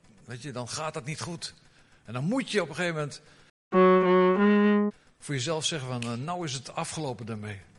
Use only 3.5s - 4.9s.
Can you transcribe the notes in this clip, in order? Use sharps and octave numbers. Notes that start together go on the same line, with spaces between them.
F#3
F#3
G#3